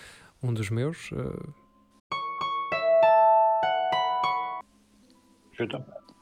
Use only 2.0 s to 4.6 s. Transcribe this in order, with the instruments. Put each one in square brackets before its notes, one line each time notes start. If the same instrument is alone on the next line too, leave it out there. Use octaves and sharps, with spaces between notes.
[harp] C#6
C#6
E5
A5
F#5
B5
C#6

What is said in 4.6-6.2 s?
Ajuda-me.